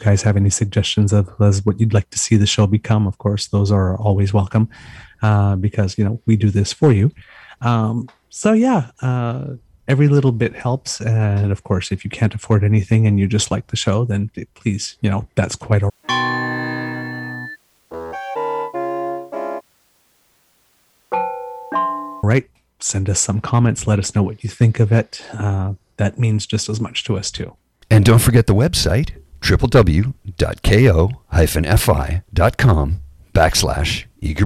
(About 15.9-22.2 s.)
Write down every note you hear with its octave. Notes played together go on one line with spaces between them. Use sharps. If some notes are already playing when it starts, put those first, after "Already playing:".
B2 D#3 G5 C6 C#6 A6
E2
C#5 G5
D#3 C#4 A#4 A5 B5
C#3 F4
G#3 C#4 D4 E4 F4
B4 C5 G5 A5
D4 E5 C6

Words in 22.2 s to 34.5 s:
right. Send us some comments. Let us know what you think of it. Uh, that means just as much to us too. And don't forget the website, www.ko-fi.com backslash eager